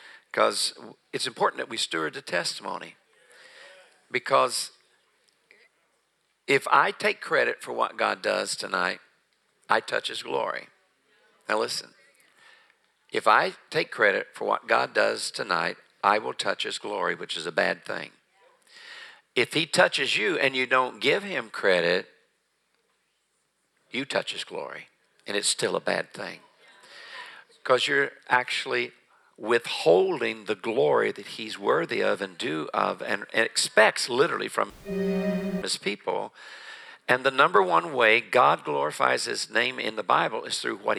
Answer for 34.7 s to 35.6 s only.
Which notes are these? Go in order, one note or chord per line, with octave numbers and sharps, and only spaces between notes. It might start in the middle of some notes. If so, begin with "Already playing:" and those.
F#3 G3 D#5